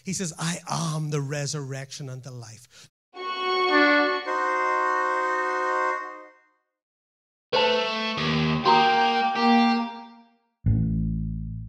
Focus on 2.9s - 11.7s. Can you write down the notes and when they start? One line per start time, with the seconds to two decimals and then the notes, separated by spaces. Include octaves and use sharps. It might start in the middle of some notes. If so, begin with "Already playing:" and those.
3.18 F#4 C#6
3.71 D4
4.27 D#4 F#4 C5
7.53 A3 B4 C5 A5
8.18 D#2
8.66 A#3 F#4 G5 A#5 D#6
9.36 A#3 G4
10.66 A1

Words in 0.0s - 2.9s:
He says, I am the resurrection and the life.